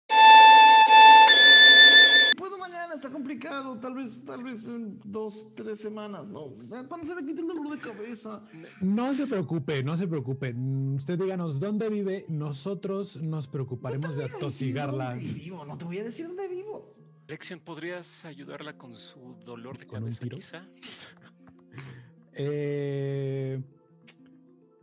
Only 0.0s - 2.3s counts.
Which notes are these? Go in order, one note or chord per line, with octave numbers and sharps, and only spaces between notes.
A5
A5
A6